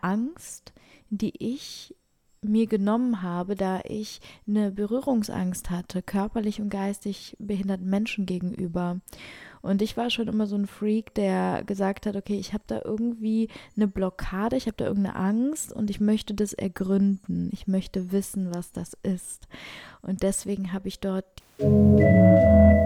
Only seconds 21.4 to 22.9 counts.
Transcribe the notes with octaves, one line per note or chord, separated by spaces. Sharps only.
F#2 C#3 E3 G#3
G#2 F#3 E5
E2 E3 G#3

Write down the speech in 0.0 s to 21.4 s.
Angst, die ich mir genommen habe, da ich eine Berührungsangst hatte, körperlich und geistig behinderten Menschen gegenüber. Und ich war schon immer so ein Freak, der gesagt hat, okay, ich habe da irgendwie eine Blockade, ich habe da irgendeine Angst und ich möchte das ergründen. Ich möchte wissen, was das ist. Und deswegen habe ich dort